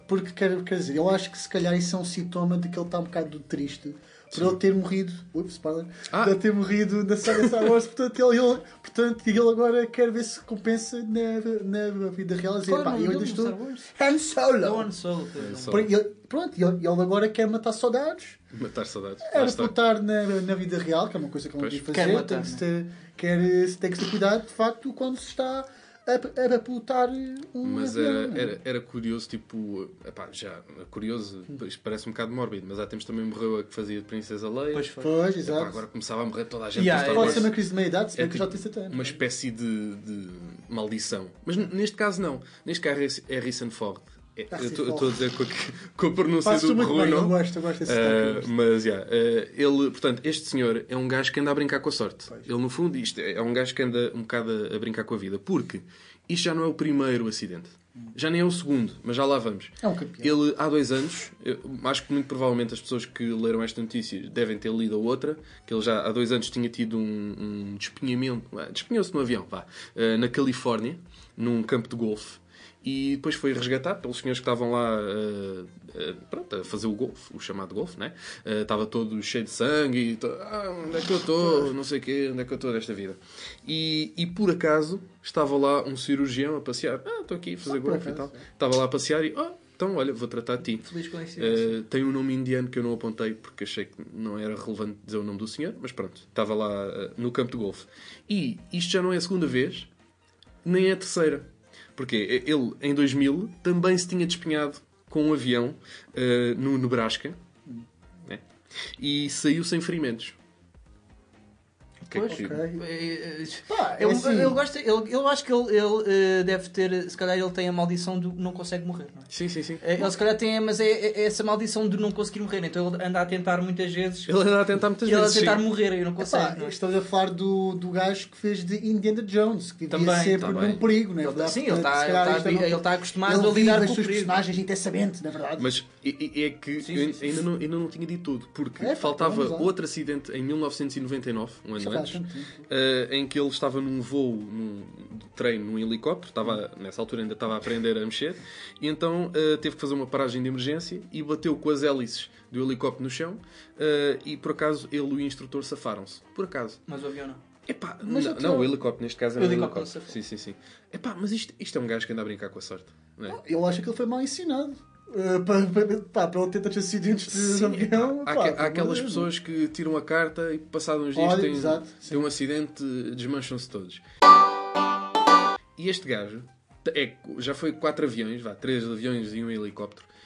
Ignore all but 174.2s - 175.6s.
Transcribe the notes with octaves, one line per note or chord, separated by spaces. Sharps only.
F#3 B3 D4 G4 B4
G3 B3 D4
A4
F#3 B3 D4 G4 B4